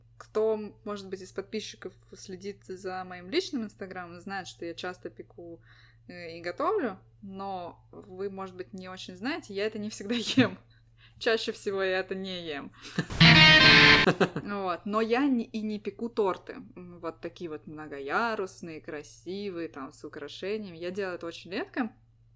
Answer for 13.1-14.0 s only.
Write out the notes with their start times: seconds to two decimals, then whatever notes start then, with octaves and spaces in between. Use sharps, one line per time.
13.21 E3 A#3
13.35 D#4
13.60 D3 C5